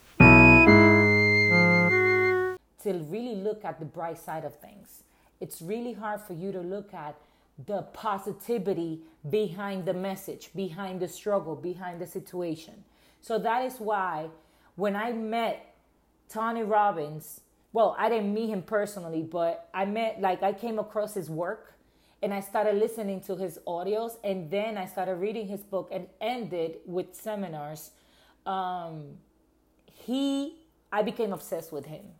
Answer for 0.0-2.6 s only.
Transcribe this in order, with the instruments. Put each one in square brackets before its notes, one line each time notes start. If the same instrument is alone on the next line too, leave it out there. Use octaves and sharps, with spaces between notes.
[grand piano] B1 [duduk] E4 [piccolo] D#7
[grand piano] G#2 [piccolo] C7
[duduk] F3
F#4